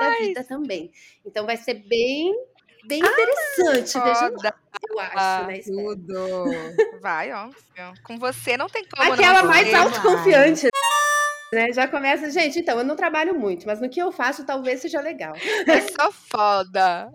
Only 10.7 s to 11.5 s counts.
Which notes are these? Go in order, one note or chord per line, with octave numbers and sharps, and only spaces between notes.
C#5
A#5
D5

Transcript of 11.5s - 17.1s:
né? Já começa, gente, então, eu não trabalho muito, mas no que eu faço talvez seja legal. Eu sou foda.